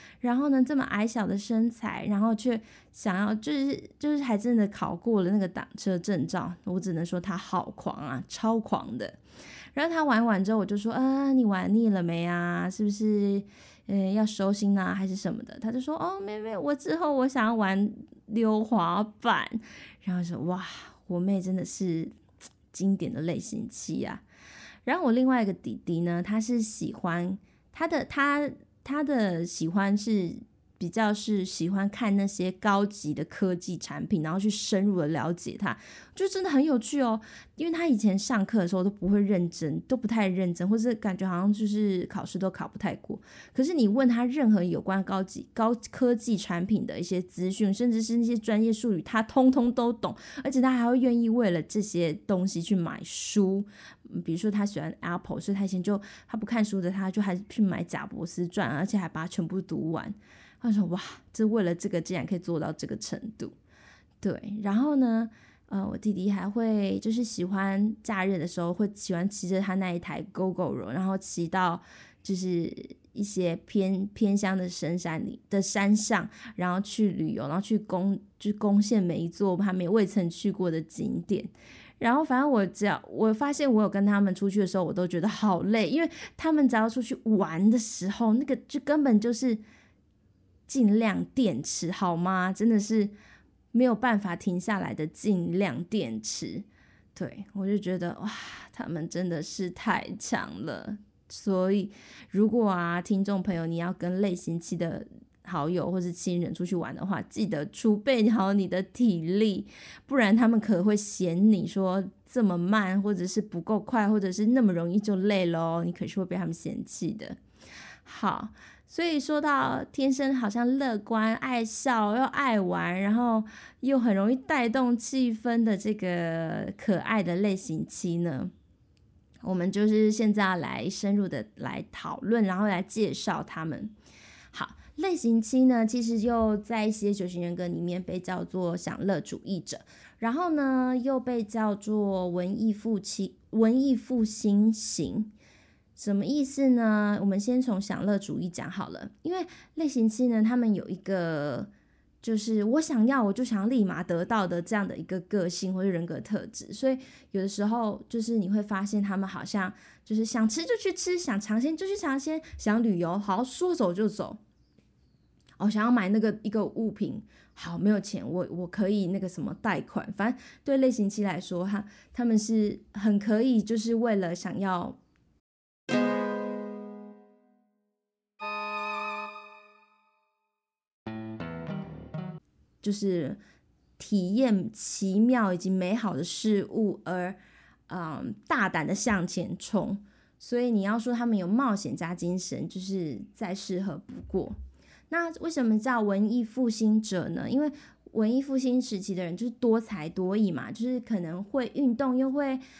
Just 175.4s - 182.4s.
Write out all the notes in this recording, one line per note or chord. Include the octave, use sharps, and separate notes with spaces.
G#3 B3 C5
G#3 A5 D#6
A2
E2
D#3 G3
D1
D#3 F#3